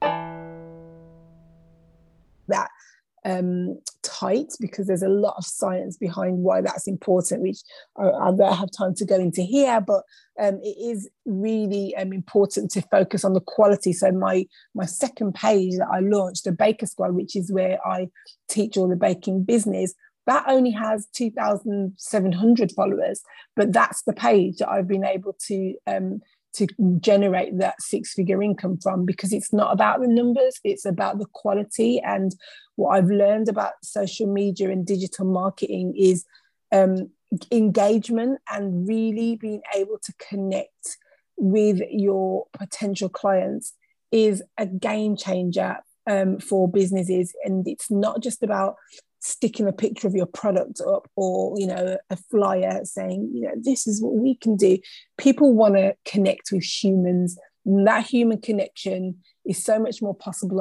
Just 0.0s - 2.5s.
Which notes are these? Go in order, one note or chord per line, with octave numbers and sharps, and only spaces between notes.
E3 F#3 D5 A5